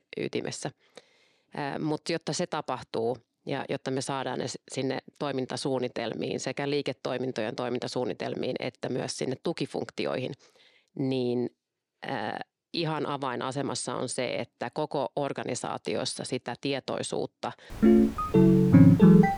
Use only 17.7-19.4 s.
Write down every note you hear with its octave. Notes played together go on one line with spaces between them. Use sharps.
A3 C#4 F4
D#6
C#3 F#3 E4 A4
G#2 B2 D#3 F3 C4 C#4
E3 F#3 G#3 G#4 A4
G5 B6